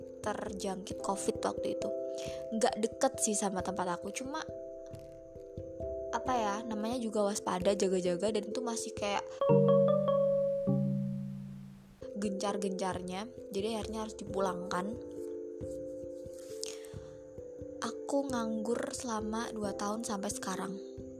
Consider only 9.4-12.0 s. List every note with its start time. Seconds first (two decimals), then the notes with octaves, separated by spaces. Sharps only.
9.41 C#5
9.49 D3 G3 A#4
9.68 C#5
9.88 D5
10.08 C#5
10.67 C#3 G3